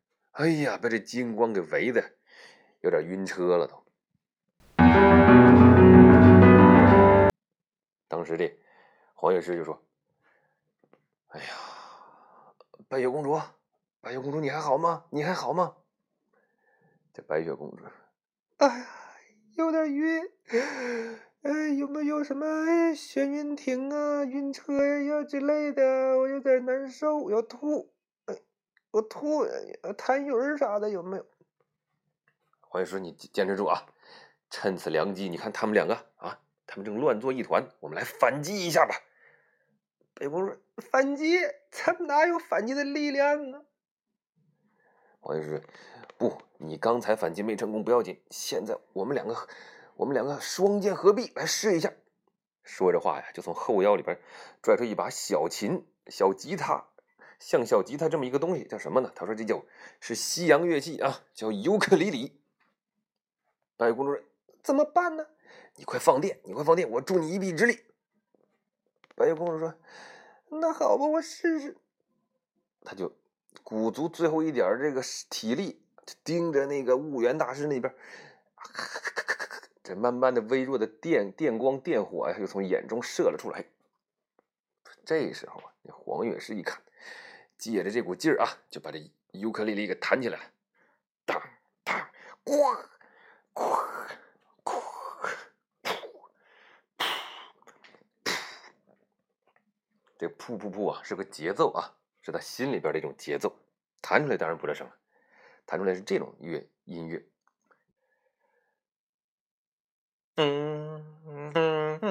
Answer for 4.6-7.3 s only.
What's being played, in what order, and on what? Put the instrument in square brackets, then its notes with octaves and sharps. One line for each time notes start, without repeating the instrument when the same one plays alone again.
[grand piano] E2
G3
E2
B2
F#1
B2
F#3
E2
G1
F#3
B3
G2
D2
G3